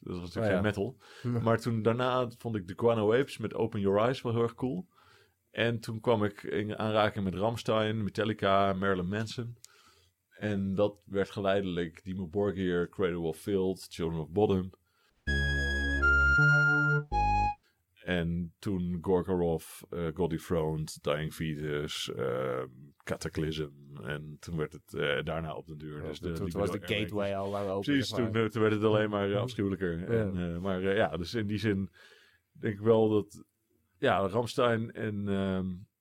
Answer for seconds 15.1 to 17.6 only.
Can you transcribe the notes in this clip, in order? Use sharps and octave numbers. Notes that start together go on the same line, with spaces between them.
C#2 G#6
F6
D3
G#1 G#5